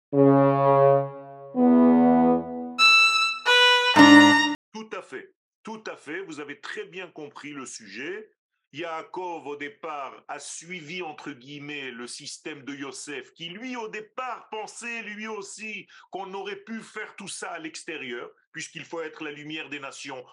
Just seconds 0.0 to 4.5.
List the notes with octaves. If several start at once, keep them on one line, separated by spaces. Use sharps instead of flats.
C#3
E2 B3
E6
B4
G#2 D4 A#5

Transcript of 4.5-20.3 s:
Tout à fait, tout à fait. Vous avez très bien compris le sujet. Yaakov, au départ, a suivi, entre guillemets, le système de Yosef, qui, lui, au départ, pensait, lui aussi, qu'on aurait pu faire tout ça à l'extérieur, puisqu'il faut être la lumière des nations.